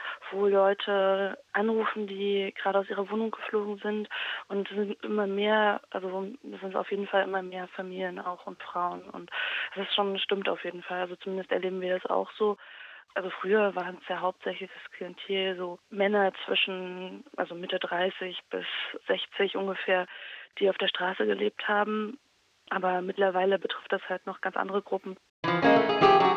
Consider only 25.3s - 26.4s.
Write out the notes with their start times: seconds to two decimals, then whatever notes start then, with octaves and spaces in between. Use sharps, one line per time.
25.44 E3 F3
25.62 G#3 A#3 C#4
25.76 A3
25.89 G#4
26.01 F3 A3 G4 G#4
26.20 F#3 F#4